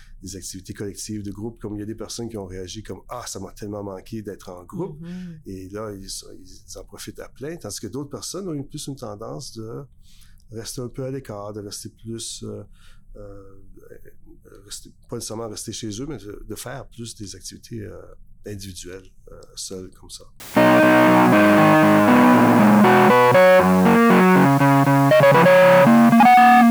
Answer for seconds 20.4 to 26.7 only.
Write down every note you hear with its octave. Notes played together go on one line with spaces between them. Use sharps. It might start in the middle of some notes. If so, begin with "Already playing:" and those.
B2 D#4
B2
F#3
G#2 D#4
D#3
G#2
B3
A#2
G#3
B2 F#4
B2 B4
F#3 C#5
F#2
A#3
F#3
C#3
C#3
C#3
C#3 D#5
C#5
F3 B4
C#5
C#3
A#3
A#3
G#5
F#5
A#3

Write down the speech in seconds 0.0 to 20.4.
des activités collectives de groupe, comme il y a des personnes qui ont réagi comme ah ça m'a tellement manqué d'être en groupe, mm-hmm. et là ils, ils, en profitent à plein, tandis que d'autres personnes ont eu plus une tendance de rester un peu à l'écart, de rester plus euh, rester, pas nécessairement rester chez eux, mais de, faire plus des activités euh, individuelles, euh, seules comme ça.